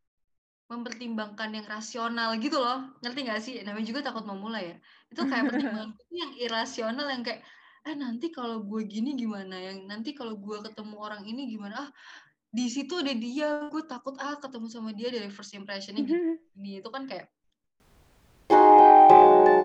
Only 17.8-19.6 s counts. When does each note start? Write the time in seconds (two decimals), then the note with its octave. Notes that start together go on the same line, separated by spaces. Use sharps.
18.50 D#4 F#4 G#4 C6
18.78 G5
19.09 F#3 G#3 A5
19.46 A5